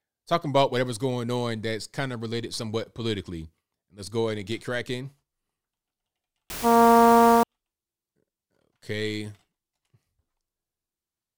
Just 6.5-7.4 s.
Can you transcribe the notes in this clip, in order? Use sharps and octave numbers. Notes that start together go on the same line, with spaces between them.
A#3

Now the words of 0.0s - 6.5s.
talking about whatever's going on that's kind of related somewhat politically. Let's go ahead and get cracking.